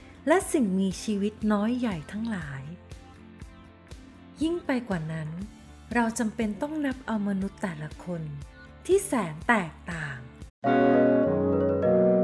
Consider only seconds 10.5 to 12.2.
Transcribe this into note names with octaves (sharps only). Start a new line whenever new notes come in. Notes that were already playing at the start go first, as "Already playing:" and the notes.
B2 G#3 C#4 C#5 F5
B4 D#5
F#2 D#3 G#3 C#5
B4
C#5
B4
B2 F#3 A#3 B4 D#5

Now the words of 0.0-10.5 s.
และสิ่งมีชีวิตน้อยใหญ่ทั้งหลายยิ่งไปกว่านั้นเราจำเป็นต้องนับเอามนุษย์แต่ละคนที่แสนแตกต่าง